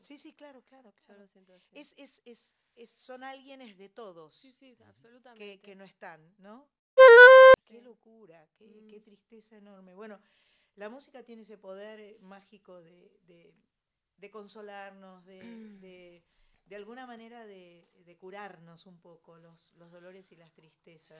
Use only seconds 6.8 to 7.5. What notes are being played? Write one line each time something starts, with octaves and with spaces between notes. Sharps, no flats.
C5
A#4
B4
C5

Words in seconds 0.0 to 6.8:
Sí, sí, claro, claro. Yo lo siento así. Es, es, es, es- son alguienes de todos. Sí, sí, que, absolutamente. que no están, ¿no?